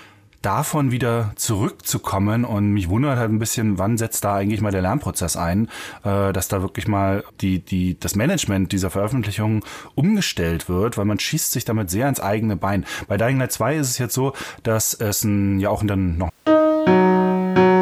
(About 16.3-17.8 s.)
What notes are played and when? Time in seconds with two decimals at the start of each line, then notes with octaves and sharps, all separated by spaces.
16.47 D#4
16.87 F#3
17.56 F#3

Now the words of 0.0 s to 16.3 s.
davon wieder zurückzukommen und mich wundert halt ein bisschen, wann setzt da eigentlich mal der Lernprozess ein, äh, dass da wirklich mal die, die, das Management dieser Veröffentlichung umgestellt wird, weil man schießt sich damit sehr ins eigene Bein. Bei Dying Light 2 ist es jetzt so, dass es ein, ja auch dann noch